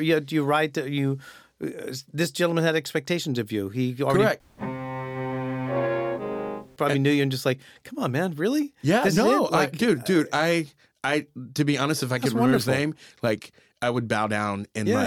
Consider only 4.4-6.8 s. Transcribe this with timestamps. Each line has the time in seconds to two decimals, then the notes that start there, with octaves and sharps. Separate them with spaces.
4.60 C3
5.69 A#2 F4 C#5
6.18 D#3 F#3 G#3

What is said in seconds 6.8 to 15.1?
probably knew you, and just like, come on, man, really? Yeah, This no, it? I, Like, dude, dude, I, I, to be honest, if I could remember his name, like, I would bow down and Yeah.